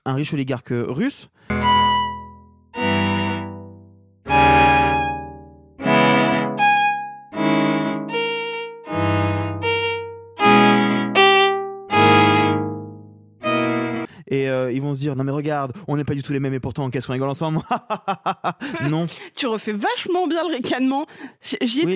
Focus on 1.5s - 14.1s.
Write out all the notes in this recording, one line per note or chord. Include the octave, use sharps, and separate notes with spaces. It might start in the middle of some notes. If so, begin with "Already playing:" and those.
Already playing: E2 B2 G#3
B5
G2 E3 G3 B3 E4 A#5
D#2 C#3 G3 G#5
C#3 E3 G#3 B3 E4
G#5
D#3 G#3 C#4 E4
A#4
G2 E3 G#3 D#4
A#4
B2 G#3 C#4 E4 G#4
G4
G#2 D#3 A#3 E4 G#4
B2 A#3 E4 D#5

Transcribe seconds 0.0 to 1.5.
un riche oligarque russe